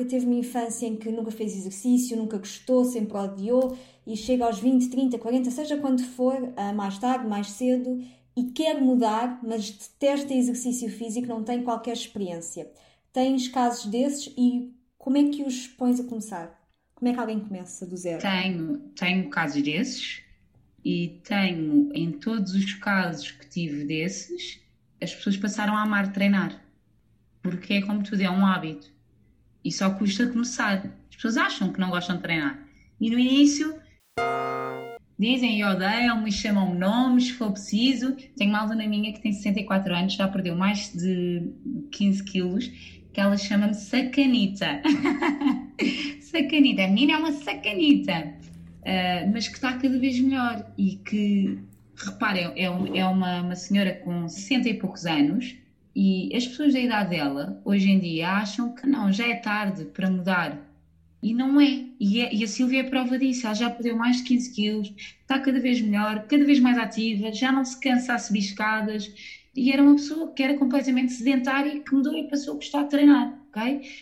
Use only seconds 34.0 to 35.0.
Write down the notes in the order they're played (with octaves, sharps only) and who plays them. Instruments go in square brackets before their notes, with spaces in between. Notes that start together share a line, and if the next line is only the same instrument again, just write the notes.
[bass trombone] C3 [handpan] A#4 [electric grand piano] F5 [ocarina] D#6